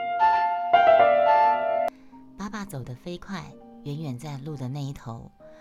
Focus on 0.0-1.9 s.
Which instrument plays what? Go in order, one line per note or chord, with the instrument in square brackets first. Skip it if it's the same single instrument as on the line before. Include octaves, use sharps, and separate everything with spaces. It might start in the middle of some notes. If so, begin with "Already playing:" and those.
Already playing: [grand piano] F5
[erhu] A5
[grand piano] F5 [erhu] G5
[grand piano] E5
D5 F5
[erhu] A5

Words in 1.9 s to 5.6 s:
爸爸走得飞快，远远在路的那一头，